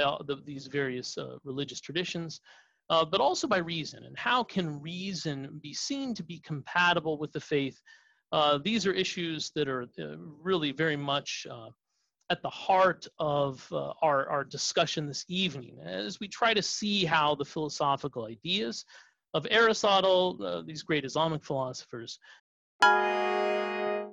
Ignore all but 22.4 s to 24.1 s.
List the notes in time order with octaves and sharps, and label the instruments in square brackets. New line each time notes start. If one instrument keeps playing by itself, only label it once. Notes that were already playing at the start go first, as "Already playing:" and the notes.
[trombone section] G#3 F#4 [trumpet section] A#3 G#4 D#5 [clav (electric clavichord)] G#5 [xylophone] B5 F6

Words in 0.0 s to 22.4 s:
all the, these various uh, religious traditions, uh, but also by reason. And how can reason be seen to be compatible with the faith? Uh, these are issues that are uh, really very much uh, at the heart of our, our discussion this evening as we try to see how the philosophical ideas of Aristotle, these great Islamic philosophers,